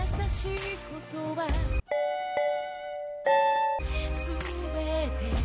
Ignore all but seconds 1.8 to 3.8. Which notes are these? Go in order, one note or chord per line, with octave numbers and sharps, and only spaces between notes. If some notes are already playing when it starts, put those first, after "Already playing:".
D5 F#5
D5
C#5 A5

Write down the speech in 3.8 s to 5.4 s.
全て